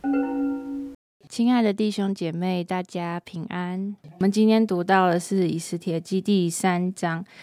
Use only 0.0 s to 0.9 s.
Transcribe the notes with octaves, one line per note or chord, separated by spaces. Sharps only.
C#4
B4
E4